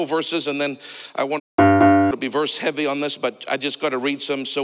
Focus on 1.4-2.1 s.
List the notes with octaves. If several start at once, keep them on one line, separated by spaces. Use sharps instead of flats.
G2
G2